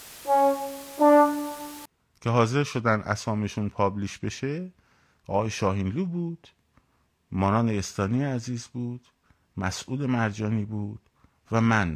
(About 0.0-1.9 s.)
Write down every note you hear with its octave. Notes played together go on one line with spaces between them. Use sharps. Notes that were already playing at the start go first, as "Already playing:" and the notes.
C#4
D4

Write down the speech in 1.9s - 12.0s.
که حاضر شدن اسامیشون پابلیش بشه آقای شاهینلو بود مانان استانی عزیز بود مسعود مرجانی بود و من